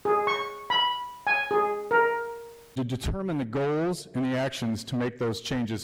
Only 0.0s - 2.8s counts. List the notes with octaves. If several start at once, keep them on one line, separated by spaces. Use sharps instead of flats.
G#4
C#6
B5
G#5
G#4
A#4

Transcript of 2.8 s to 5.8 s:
to determine the goals and the actions to make those changes